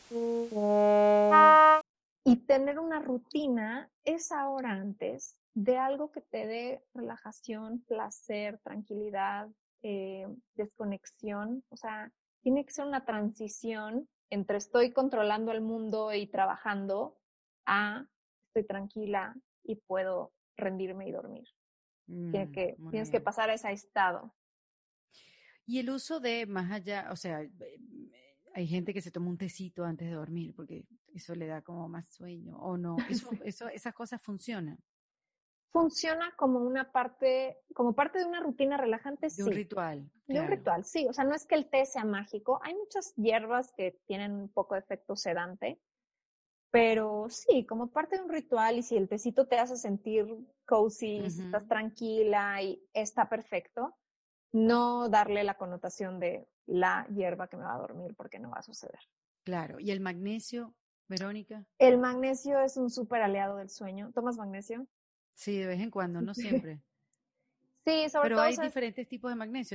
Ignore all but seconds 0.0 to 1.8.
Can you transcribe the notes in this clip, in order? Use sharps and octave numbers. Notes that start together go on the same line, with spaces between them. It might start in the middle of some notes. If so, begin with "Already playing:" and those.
A#3
G#3
D#4